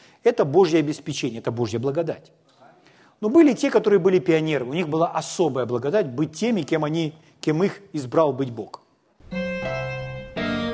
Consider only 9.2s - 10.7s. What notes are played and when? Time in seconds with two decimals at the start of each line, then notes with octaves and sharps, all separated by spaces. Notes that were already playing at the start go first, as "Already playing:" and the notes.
9.32 F#3 C5
9.62 C2 E5 F#5 G#5
10.37 G2 D3 F#3 A#3 D#5 E5